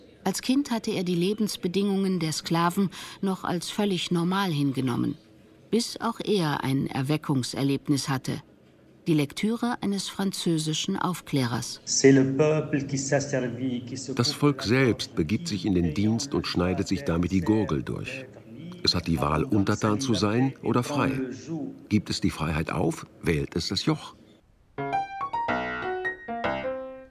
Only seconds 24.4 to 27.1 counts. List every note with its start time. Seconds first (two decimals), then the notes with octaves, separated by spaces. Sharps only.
24.78 C#3
24.93 G5
25.21 C#6
25.33 A#5
25.48 B1
25.82 F#4
26.05 A#6
26.28 A#3
26.44 C2
26.63 C4